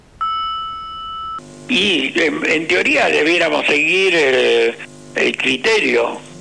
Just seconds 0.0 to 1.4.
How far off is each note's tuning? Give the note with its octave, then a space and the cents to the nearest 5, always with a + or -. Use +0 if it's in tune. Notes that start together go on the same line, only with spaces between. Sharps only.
E6 -5